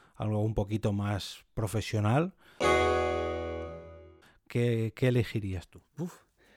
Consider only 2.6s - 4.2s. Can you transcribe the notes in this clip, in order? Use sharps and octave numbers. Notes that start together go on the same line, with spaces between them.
E2 F#4 G#4 D#5